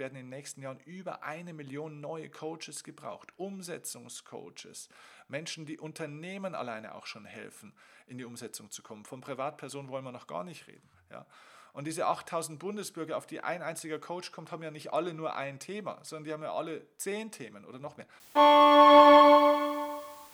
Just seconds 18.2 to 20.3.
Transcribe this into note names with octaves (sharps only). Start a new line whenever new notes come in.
D4 C#6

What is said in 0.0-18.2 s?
werden in den nächsten Jahren über eine Million neue Coaches gebraucht, Umsetzungscoaches, Menschen, die Unternehmen alleine auch schon helfen, in die Umsetzung zu kommen. Von Privatpersonen wollen wir noch gar nicht reden. Ja? Und diese 8000 Bundesbürger, auf die ein einziger Coach kommt, haben ja nicht alle nur ein Thema, sondern die haben ja alle zehn Themen oder noch mehr.